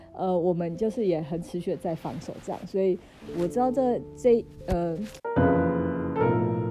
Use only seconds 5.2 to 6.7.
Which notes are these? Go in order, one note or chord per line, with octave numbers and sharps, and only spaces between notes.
A#4
F#1 F2 C#3 E3 B4
A4
B1 A2 F3 A#4